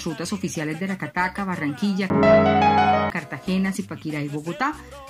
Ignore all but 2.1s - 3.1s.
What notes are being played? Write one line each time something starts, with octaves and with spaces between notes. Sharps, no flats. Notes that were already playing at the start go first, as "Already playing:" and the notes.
Already playing: F#2 D#3 G#3
E5
F#5
G#5
F#5
D#5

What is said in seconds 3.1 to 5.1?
Cartagena, Zipaquirá y Bogotá.